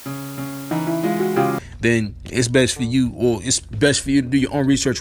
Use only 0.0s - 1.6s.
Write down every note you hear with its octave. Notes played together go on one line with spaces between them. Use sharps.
C#3
C#3
E3 D#4
E4
G#3 F4
F#4
C#3 F4 G4